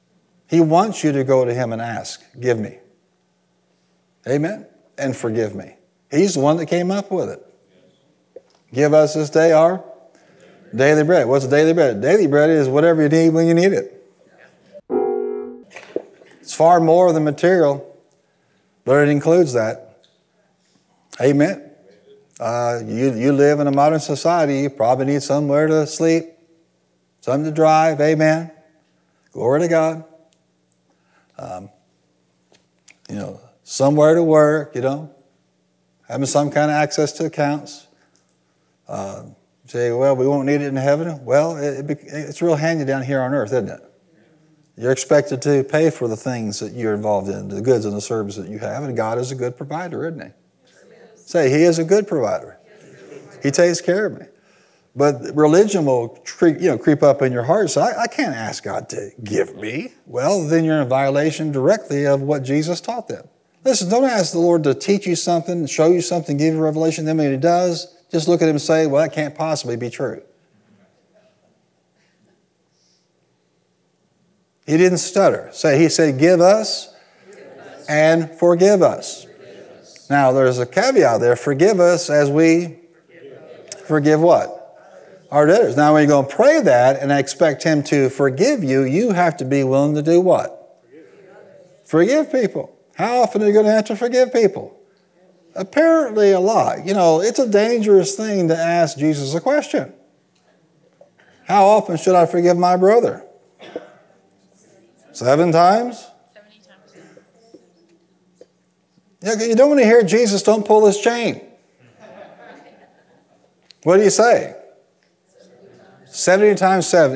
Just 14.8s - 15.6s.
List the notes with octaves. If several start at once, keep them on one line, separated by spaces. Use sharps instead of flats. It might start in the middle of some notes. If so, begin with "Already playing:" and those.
B3 C4 F#4 G#4 A#4